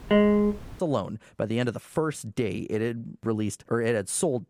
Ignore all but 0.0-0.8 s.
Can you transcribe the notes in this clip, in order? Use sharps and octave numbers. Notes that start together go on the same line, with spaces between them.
G#3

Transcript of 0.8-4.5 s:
alone, by the end of the first day, it had released or it had sold